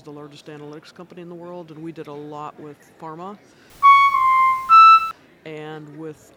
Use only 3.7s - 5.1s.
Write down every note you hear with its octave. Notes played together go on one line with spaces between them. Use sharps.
C#6
C6
E6